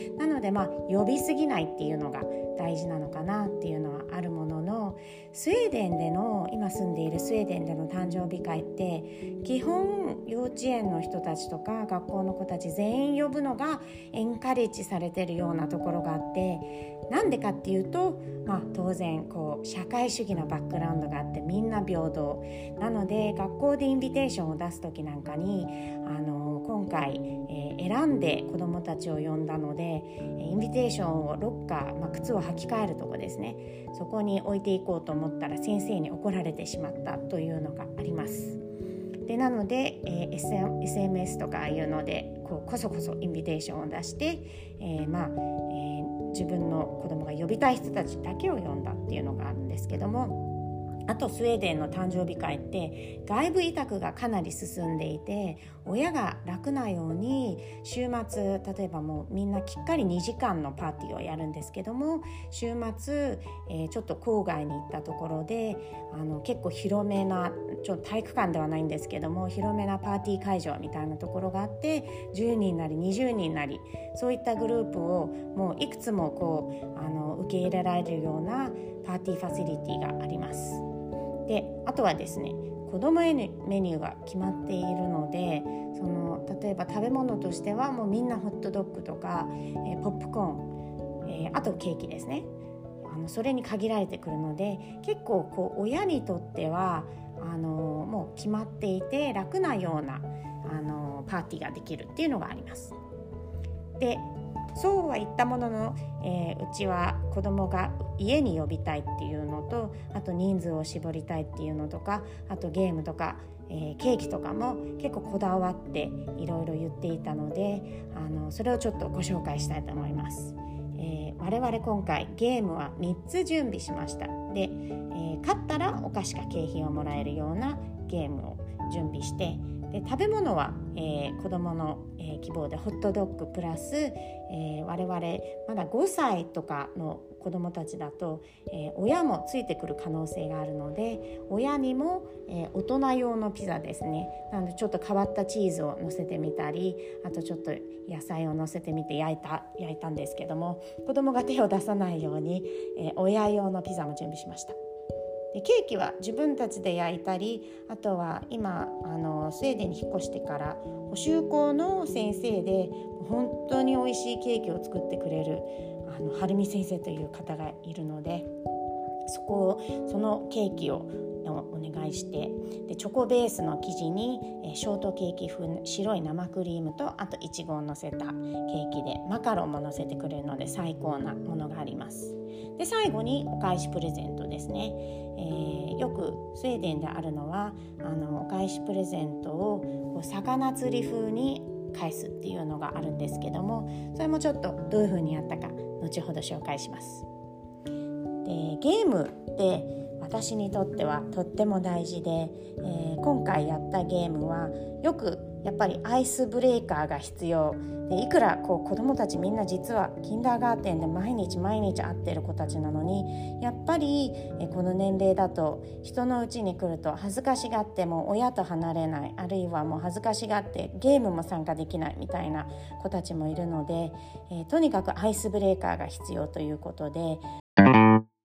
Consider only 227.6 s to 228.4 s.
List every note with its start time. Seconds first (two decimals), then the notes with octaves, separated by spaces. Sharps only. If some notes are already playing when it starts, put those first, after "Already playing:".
227.78 G2
227.86 C3
227.94 A2